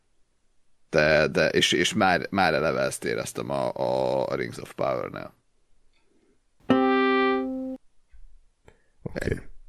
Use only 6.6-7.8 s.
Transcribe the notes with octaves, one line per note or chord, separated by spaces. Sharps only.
C4 G4